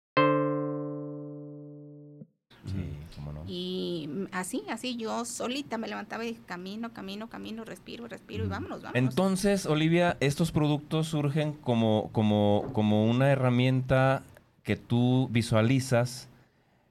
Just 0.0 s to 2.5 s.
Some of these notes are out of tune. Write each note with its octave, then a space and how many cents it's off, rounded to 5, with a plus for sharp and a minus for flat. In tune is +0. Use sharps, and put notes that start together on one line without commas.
D3 +0 C5 +0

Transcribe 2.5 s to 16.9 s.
Sí, cómo no. Y así, así yo solita me levantaba y dije, camino, camino, camino, respiro, respiro y vámonos, vámonos. Entonces, Olivia, estos productos surgen como, como, como una herramienta que tú visualizas